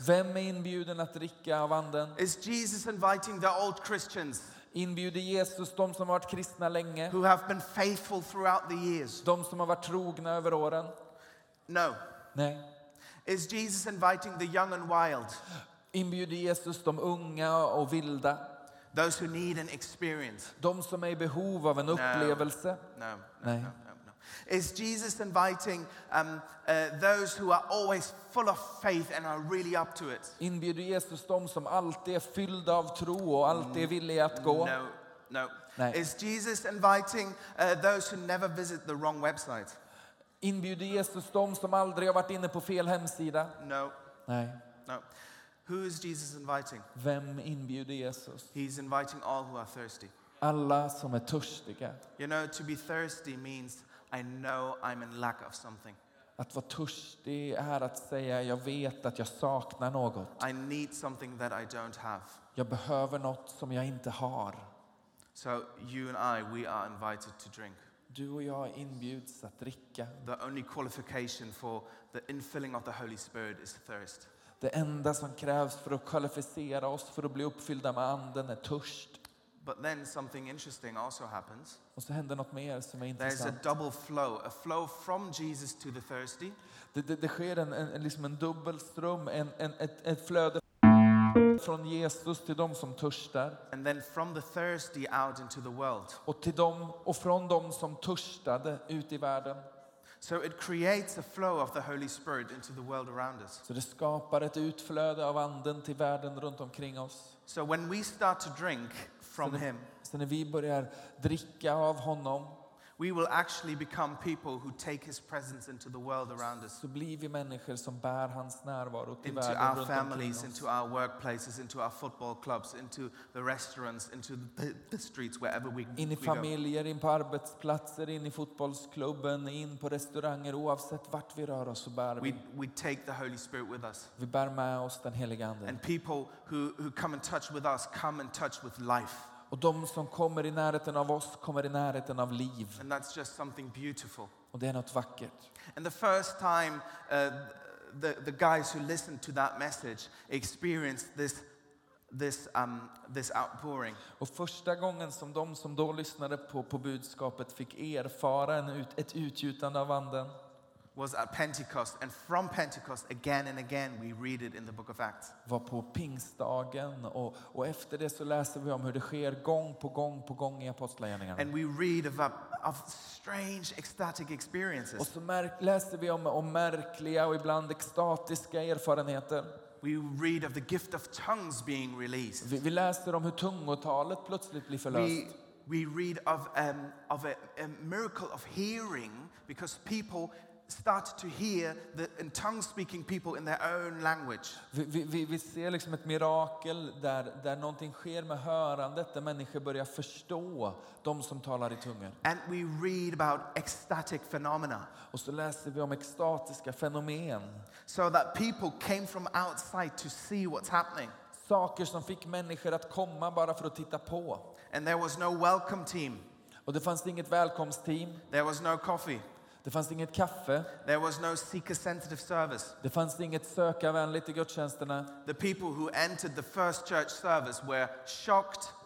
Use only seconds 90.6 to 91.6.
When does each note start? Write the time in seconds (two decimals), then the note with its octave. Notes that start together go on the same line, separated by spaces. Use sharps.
90.83 A2
91.35 A#3